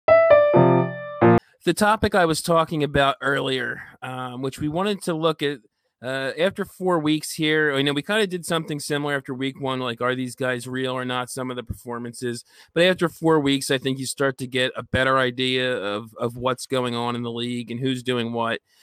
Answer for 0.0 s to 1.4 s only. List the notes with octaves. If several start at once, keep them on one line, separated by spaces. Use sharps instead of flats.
E5
D5
C3 F3
A#2 F3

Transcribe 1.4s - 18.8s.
the topic I was talking about earlier, um, which we wanted to look at uh, after four weeks here. I know we kind of did something similar after week one, like are these guys real or not? Some of the performances, but after four weeks, I think you start to get a better idea of of what's going on in the league and who's doing what.